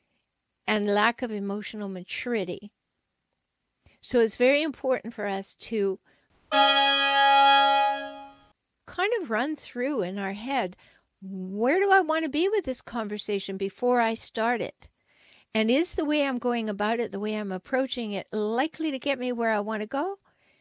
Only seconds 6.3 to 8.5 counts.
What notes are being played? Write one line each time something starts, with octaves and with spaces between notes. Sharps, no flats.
C#4 D#5 G#5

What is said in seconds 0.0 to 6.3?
and lack of emotional maturity. So it's very important for us to